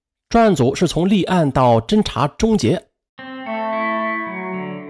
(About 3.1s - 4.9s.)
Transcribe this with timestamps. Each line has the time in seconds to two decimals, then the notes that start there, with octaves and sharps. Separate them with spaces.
3.19 C4
3.46 A3 A4
3.73 E4
4.00 E4
4.27 F#3
4.54 D3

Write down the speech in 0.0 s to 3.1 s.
专案组是从立案到侦查终结，